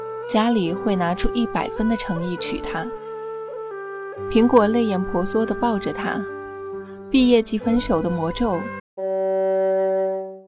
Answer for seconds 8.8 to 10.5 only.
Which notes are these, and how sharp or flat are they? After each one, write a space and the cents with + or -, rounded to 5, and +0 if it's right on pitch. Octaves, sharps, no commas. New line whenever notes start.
G3 -45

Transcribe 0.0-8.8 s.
家里会拿出一百分的诚意娶她。苹果泪眼婆娑地抱着他，毕业即分手的魔咒。